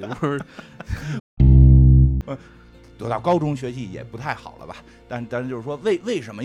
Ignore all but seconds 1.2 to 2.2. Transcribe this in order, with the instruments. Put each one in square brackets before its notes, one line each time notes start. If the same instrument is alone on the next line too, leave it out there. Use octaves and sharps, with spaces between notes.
[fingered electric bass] C2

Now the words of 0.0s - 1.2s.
你不是